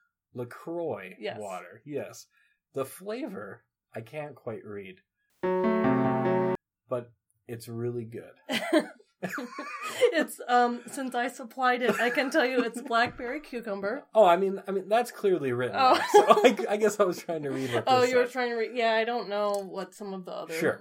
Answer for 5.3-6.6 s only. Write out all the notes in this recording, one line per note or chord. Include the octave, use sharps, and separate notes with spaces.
F#3
A3
C3
C3
F#3